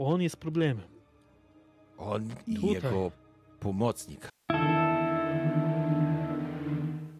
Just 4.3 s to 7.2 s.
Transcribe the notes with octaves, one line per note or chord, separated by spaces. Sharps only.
E2 D3 D#3 E4 A4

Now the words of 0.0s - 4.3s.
on jest problemem. On i Tutaj. jego pomocnik,